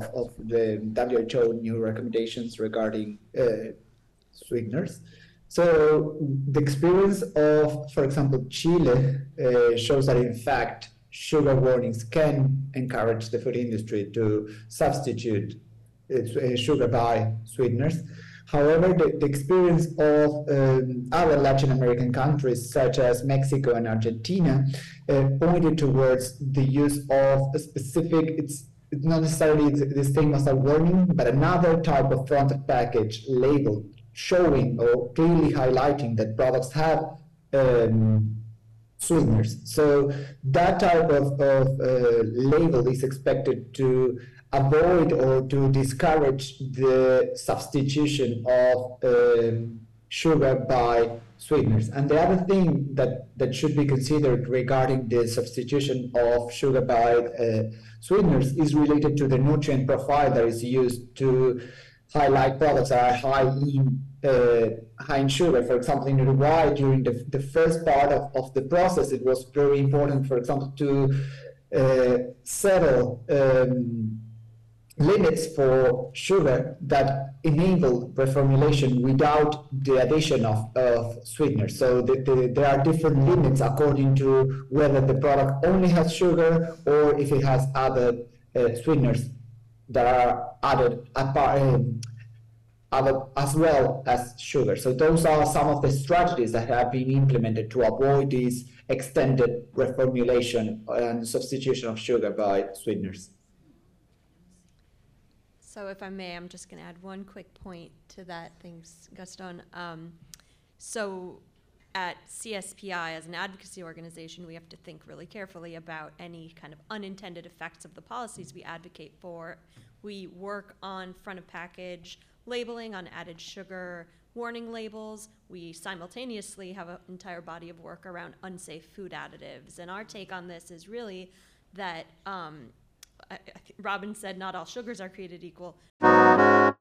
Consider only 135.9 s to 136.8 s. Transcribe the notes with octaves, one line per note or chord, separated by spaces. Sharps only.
G#2 F#3 B3 D#4 F#4
G#2 G#3 C#4 F#4